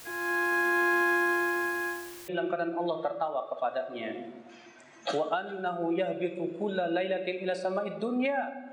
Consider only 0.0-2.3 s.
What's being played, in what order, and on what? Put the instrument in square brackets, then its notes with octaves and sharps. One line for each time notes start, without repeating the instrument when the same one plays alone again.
[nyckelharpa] F4 G#5